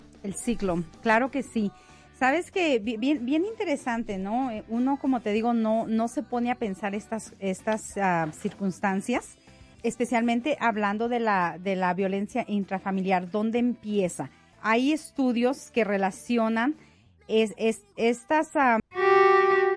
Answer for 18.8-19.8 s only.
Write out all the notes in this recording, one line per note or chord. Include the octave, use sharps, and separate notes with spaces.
F#4 G4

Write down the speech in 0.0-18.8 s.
el ciclo, claro que sí. Sabes que bien, bien interesante, ¿no? Eh, uno, como te digo, no, no se pone a pensar estas, estas ah, circunstancias, especialmente hablando de la, de la violencia intrafamiliar, ¿dónde empieza? Hay estudios que relacionan es, estas